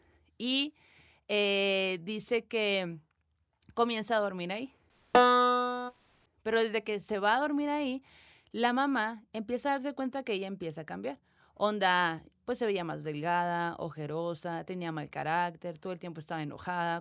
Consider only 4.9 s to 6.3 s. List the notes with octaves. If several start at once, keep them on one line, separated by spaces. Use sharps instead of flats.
B3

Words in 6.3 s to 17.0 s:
Pero desde que se va a dormir ahí, la mamá empieza a darse cuenta que ella empieza a cambiar. Onda, pues se veía más delgada, ojerosa, tenía mal carácter, todo el tiempo estaba enojada,